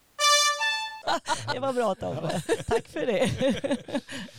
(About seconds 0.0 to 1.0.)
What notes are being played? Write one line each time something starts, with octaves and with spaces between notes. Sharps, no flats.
D5
A5